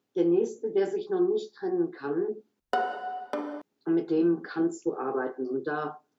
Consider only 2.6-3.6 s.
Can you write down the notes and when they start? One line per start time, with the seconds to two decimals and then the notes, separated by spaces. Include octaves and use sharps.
2.73 F#5
3.33 D4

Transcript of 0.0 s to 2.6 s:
Der nächste, der sich noch nicht trennen kann,